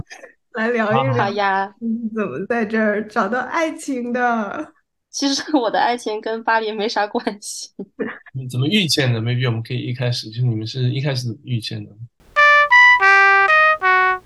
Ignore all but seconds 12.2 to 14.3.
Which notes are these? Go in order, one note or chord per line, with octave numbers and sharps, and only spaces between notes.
D5
B5
G4
D#5
F#4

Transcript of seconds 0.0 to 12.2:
来聊一聊呀，怎么在这儿找到爱情的？其实我的爱情跟巴黎没啥关系。你 怎么遇见的？maybe 我们可以一开始就是你们是一开始遇见的。